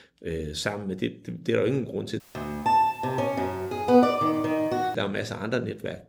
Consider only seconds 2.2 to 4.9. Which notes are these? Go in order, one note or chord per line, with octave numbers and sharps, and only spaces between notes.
D2
A5
C3
C#4
F#2
G#4
B3
D5
D#3
D#3
F#4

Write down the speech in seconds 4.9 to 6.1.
Der er masser af andre netværk.